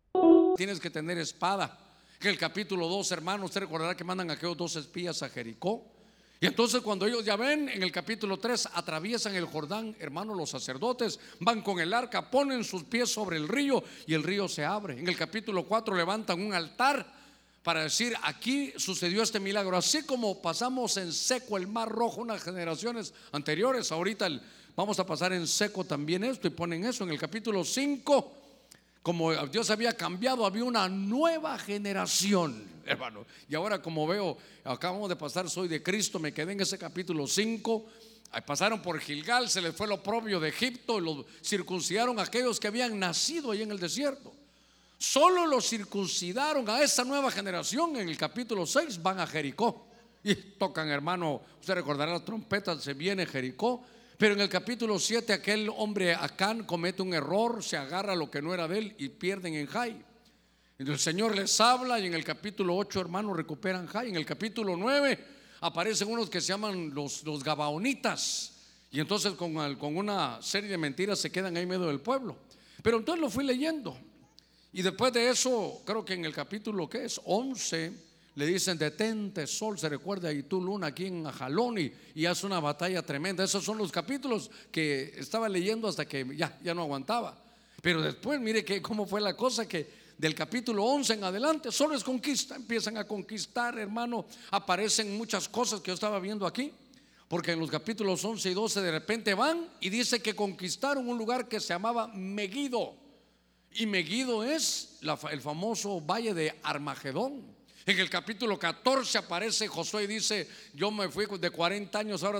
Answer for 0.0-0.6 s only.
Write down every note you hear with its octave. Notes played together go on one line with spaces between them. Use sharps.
F#4
E4
F#4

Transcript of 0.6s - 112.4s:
Tienes que tener espada. En el capítulo 2, hermano, usted recordará que mandan a aquellos dos espías a Jericó. Y entonces cuando ellos ya ven, en el capítulo 3, atraviesan el Jordán, hermanos, los sacerdotes van con el arca, ponen sus pies sobre el río y el río se abre. En el capítulo 4 levantan un altar para decir, aquí sucedió este milagro. Así como pasamos en seco el mar rojo unas generaciones anteriores, ahorita vamos a pasar en seco también esto y ponen eso en el capítulo 5 como Dios había cambiado, había una nueva generación, hermano. Y ahora como veo, acabamos de pasar, soy de Cristo, me quedé en ese capítulo 5. Pasaron por Gilgal, se les fue lo propio de Egipto, lo circuncidaron a aquellos que habían nacido ahí en el desierto. Solo los circuncidaron a esa nueva generación en el capítulo 6, van a Jericó. Y tocan, hermano, usted recordará las trompetas, se viene Jericó. Pero en el capítulo 7 aquel hombre Acán comete un error, se agarra lo que no era de él y pierden en Jai. El Señor les habla y en el capítulo 8 hermanos recuperan Jai. En el capítulo 9 aparecen unos que se llaman los, los Gabaonitas. Y entonces con, con una serie de mentiras se quedan ahí medio del pueblo. Pero entonces lo fui leyendo. Y después de eso, creo que en el capítulo que es 11, le dicen, detente sol, se recuerda, y tú luna aquí en Ajalón y, hace una batalla tremenda. Esos son los capítulos que estaba leyendo hasta que ya, ya no aguantaba. Pero después, mire que cómo fue la cosa que del capítulo 11 en adelante solo es conquista. Empiezan a conquistar, hermano. Aparecen muchas cosas que yo estaba viendo aquí. Porque en los capítulos 11 y 12 de repente van y dice que conquistaron un lugar que se llamaba Megido. Y Megido es el famoso valle de Armagedón. En el capítulo 14 aparece Josué y dice, yo me fui de 40 años, ahora